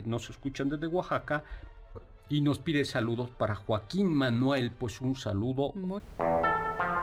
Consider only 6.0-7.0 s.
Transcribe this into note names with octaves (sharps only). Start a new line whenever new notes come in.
E2
A4
F3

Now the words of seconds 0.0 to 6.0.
nos escuchan desde Oaxaca, y nos pide saludos para Joaquín Manuel, pues un saludo, Muchos